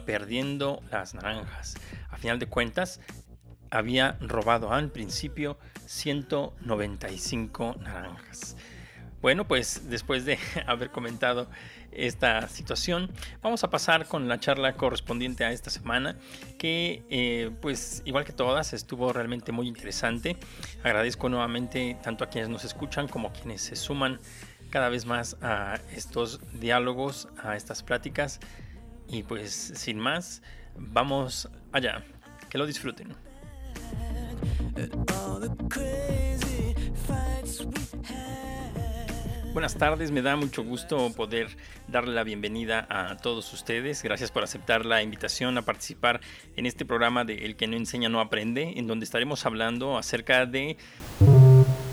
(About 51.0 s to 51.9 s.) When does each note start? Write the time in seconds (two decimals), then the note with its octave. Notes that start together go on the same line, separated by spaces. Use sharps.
51.21 G2
51.27 C#3
51.33 C3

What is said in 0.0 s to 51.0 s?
perdiendo las naranjas. A final de cuentas, había robado al principio 195 naranjas. Bueno, pues después de haber comentado esta situación, vamos a pasar con la charla correspondiente a esta semana, que eh, pues igual que todas estuvo realmente muy interesante. Agradezco nuevamente tanto a quienes nos escuchan como a quienes se suman cada vez más a estos diálogos, a estas pláticas. Y pues sin más, vamos allá. Que lo disfruten. Buenas tardes, me da mucho gusto poder darle la bienvenida a todos ustedes. Gracias por aceptar la invitación a participar en este programa de El que no enseña no aprende, en donde estaremos hablando acerca de